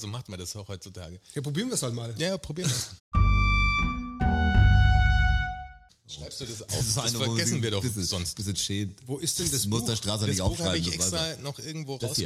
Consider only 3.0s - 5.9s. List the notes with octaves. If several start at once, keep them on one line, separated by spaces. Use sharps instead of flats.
G1 D#2 D6
B3 C4
D#2 G3 F#5
G1 C#2